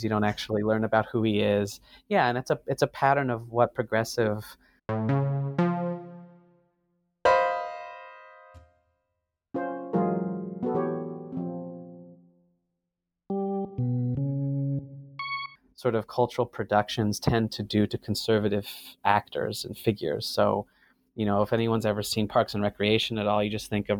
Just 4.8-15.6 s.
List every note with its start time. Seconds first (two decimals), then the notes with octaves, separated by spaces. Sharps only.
4.89 A2
5.09 C#3
5.58 F3
7.25 C5 D#5 F5 B5
9.54 C#4 F4 C5
9.93 E3 F#3 G#3 F4 G#4 A#4
10.63 B3 F#4 A4
10.75 E3 G4 C#5
11.32 F3 C4
13.30 G3
13.78 B2
14.17 C#3
15.19 C#6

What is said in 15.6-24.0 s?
sort of cultural productions tend to do to conservative actors and figures. So, you know, if anyone's ever seen Parks and Recreation at all, you just think of